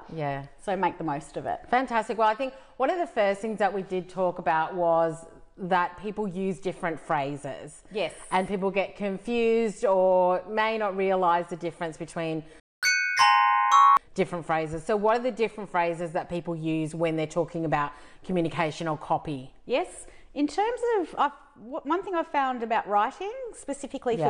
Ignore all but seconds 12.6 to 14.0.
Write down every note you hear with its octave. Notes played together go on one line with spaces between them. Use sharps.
F#6 G6 C#7 D#7
G#5 A#5 C6 G#6 A#6 C7
C#6 E6